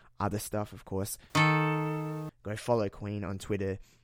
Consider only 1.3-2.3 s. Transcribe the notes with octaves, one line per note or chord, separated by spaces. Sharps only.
D#3 A4